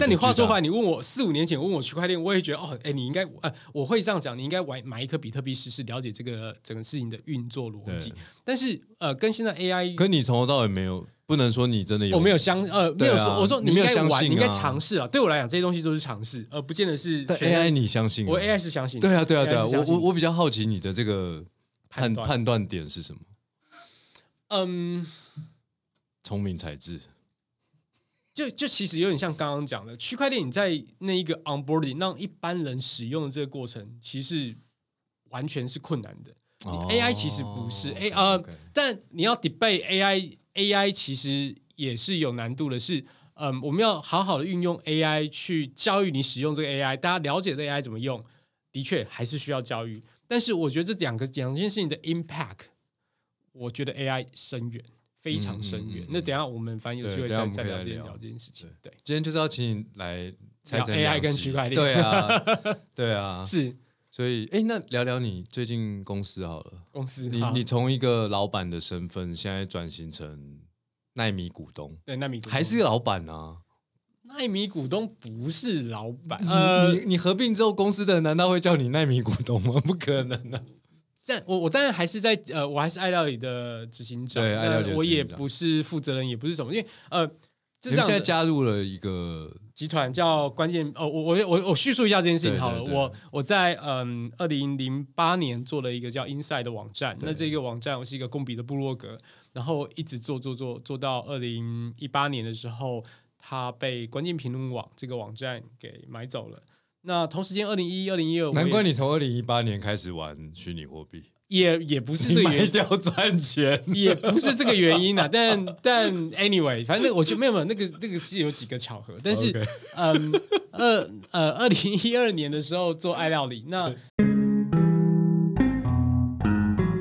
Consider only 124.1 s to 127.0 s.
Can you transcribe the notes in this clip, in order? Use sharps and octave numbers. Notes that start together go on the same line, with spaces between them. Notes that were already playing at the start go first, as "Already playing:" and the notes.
C#3 G#3
E3 G3
G#1 C4
F2 B2
F#1 G#2
A1 F#3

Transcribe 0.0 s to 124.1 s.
但你话说回来，你问我四五年前问我区块链，我也觉得哦，哎，你应该呃，我会这样讲，你应该买买一颗比特币试试，了解这个整个事情的运作逻辑。但是呃，跟现在 AI，可你从头到尾没有，不能说你真的有，我没有相呃，没有说，我说你应该玩，你应该尝试啊。对我来讲，这些东西都是尝试，而不见得是 AI。你相信？我 AI 是相信。对啊，对啊，对啊。我我我比较好奇你的这个判判断点是什么？嗯，聪明才智。就就其实有点像刚刚讲的区块链，你在那一个 onboarding 让一般人使用的这个过程，其实 完全是困难的。AI 其实不是 A 呃，但你要 debate AI，AI 其实也是有难度的。是嗯，我们要好好的运用 AI 去教育你使用这个 AI，大家了解这 AI 怎么用，的确还是需要教育。但是我觉得这两个两件事情的 impact，我觉得 AI 深远。非常深远。那等下我们反正有机会再再聊这聊这件事情。对，今天就是要请你来聊 AI 跟区块链。对啊，对啊，是。所以，哎，那聊聊你最近公司好了。公司，你你从一个老板的身份，现在转型成奈米股东。对，奈米还是老板啊？奈米股东不是老板。呃，你合并之后，公司的人难道会叫你奈米股东吗？不可能啊！但我我当然还是在呃，我还是爱料理的执行长，对，爱料理我也不是负责人，也不是什么，因为呃，你现在加入了一个集团，叫关键哦，我我我我叙述一下这件事情好了，我我在嗯二零零八年做了一个叫 Inside 的网站，那这个网站我是一个工笔的部落格，然后一直做做做做到二零一八年的时候，它被关键评论网这个网站给买走了。那同时间，二零一一、二零一二，难怪你从二零一八年开始玩虚拟货币，也也不是这个原因，要赚钱，也不是这个原因啊。但但 anyway，反正我觉得没有没有那个那个是有几个巧合，但是 嗯二呃二零一二年的时候做爱料理，那